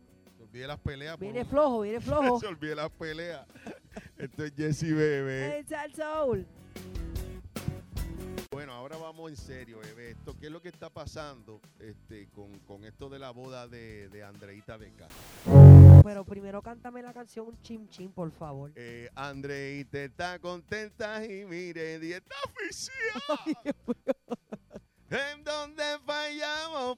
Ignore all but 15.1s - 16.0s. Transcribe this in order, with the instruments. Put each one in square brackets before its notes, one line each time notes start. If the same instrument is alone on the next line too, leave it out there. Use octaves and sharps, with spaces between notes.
[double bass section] F#2 C#3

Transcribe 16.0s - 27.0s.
Pero primero cántame la canción Chim Chim, por favor. Eh, Andreita está contenta y mire, dieta oficial. ¿En dónde fallamos?